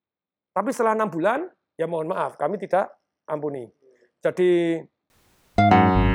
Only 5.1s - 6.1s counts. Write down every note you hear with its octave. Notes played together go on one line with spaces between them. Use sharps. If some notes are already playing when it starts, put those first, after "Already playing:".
G#2 F5
F#2 F#5
G#1